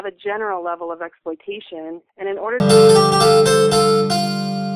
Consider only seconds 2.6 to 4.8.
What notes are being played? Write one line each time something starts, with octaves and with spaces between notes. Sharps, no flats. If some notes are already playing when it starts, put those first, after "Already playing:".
Already playing: G2 D3 F3
F4 A4
A4
G4
G4
F4 A4
A4 C5
F4 A4
F4